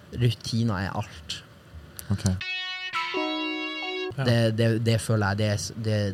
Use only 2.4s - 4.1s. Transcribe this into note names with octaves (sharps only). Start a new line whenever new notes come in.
F#4
F3 B5 E6 C#7
D#4 F#4 C#5
F#4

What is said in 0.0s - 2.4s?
Rutiner er alt. Okay.